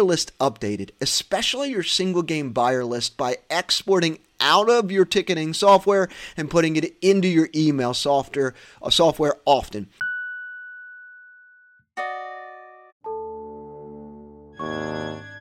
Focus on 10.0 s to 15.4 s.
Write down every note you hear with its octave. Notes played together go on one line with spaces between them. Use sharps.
F#6
F#4 D5 D#5
D2 A4 A5
G#1 D#2 D4 C#6 G#6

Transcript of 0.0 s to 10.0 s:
list updated, especially your single game buyer list, by exporting out of your ticketing software and putting it into your email software uh, software often.